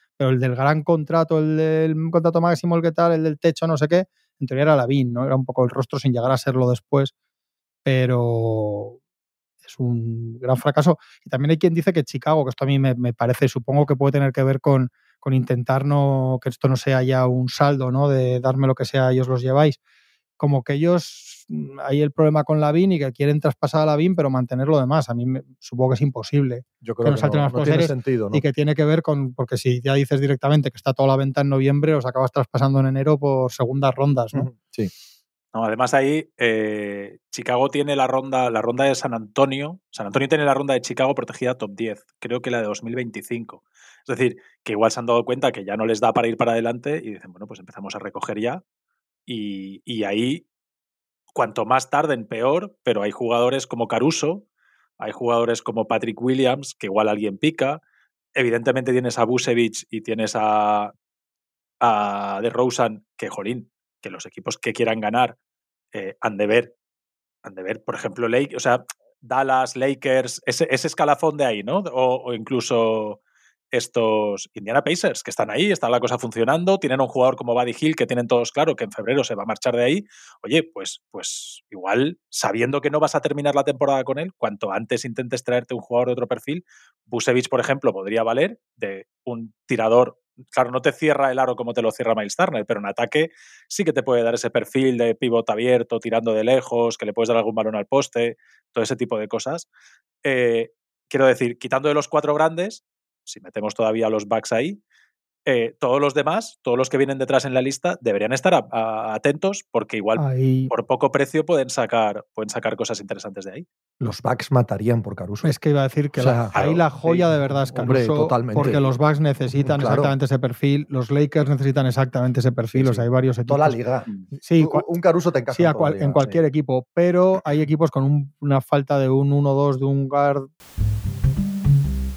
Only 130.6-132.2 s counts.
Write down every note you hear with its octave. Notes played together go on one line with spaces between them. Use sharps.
B1 G#2
G2 C3
C3
G3 G#3
C#3 C4
C2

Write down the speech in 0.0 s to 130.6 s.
pero el del gran contrato, el del contrato máximo, el que tal, el del techo, no sé qué, en teoría era Lavín, ¿no? Era un poco el rostro sin llegar a serlo después, pero es un gran fracaso. Y también hay quien dice que Chicago, que esto a mí me, me parece, supongo que puede tener que ver con, con intentar no, que esto no sea ya un saldo, ¿no? De darme lo que sea, ellos los lleváis. Como que ellos, hay el problema con Lavín y que quieren traspasar a Lavín, pero mantener lo demás. A mí me, supongo que es imposible. Yo creo que, que no, no tiene sentido. ¿no? Y que tiene que ver con, porque si ya dices directamente que está toda la venta en noviembre, os acabas traspasando en enero por segundas rondas, ¿no? Sí. No, además ahí eh, Chicago tiene la ronda, la ronda de San Antonio. San Antonio tiene la ronda de Chicago protegida top 10, creo que la de 2025. Es decir, que igual se han dado cuenta que ya no les da para ir para adelante y dicen, bueno, pues empezamos a recoger ya. Y, y ahí cuanto más tarden, peor, pero hay jugadores como Caruso, hay jugadores como Patrick Williams, que igual alguien pica. Evidentemente tienes a Busevich y tienes a, a DeRozan, que, jolín, que los equipos que quieran ganar eh, han de ver, han de ver, por ejemplo, Lake, o sea, Dallas, Lakers, ese, ese escalafón de ahí, ¿no? O incluso estos Indiana Pacers que están ahí, está la cosa funcionando, tienen un jugador como Buddy Hill que tienen todos claro que en febrero se va a marchar de ahí. Oye, pues, pues igual sabiendo que no vas a terminar la temporada con él, cuanto antes intentes traerte un jugador de otro perfil, Busevich, por ejemplo, podría valer de un tirador. Claro, no te cierra el aro como te lo cierra Miles Turner, pero en ataque sí que te puede dar ese perfil de pivot abierto, tirando de lejos, que le puedes dar algún balón al poste, todo ese tipo de cosas. Eh, quiero decir, quitando de los cuatro grandes, si metemos todavía los backs ahí, eh, todos los demás, todos los que vienen detrás en la lista, deberían estar a, a, atentos porque igual Ahí- por poco precio pueden sacar, pueden sacar cosas interesantes de ahí. Los Bucks matarían por Caruso. Es que iba a decir que O sea, la- ahí la joya sí. de verdad es Hombre, Caruso, totalmente. porque los Bucks necesitan Claro. exactamente ese perfil, los Lakers necesitan exactamente ese perfil, Sí, o sea, hay varios equipos. Toda la liga. Sí, Un- Caruso te encaja sí, a toda la cual- liga, en cualquier sí. equipo, pero hay equipos con un- una falta de un 1-2, de un guard